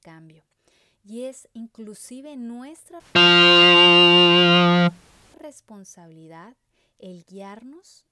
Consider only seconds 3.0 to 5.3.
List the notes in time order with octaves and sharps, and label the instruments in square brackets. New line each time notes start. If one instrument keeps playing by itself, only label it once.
[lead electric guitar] F3 [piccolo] F7